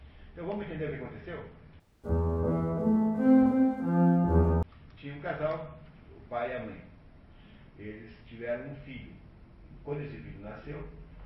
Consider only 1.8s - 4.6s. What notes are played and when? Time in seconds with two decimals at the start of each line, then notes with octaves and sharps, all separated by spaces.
2.05 E2
2.47 E3
2.81 A3
3.17 C4
3.48 C4
3.84 F3
4.29 E2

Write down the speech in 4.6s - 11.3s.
Tinha um casal, o pai e a mãe. Eles tiveram um filho. Quando esse filho nasceu,